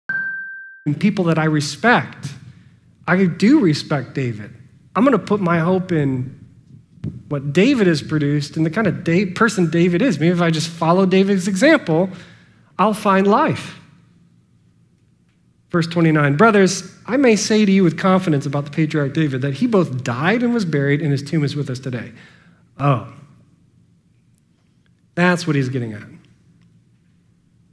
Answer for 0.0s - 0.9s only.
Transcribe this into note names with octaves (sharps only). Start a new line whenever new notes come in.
G6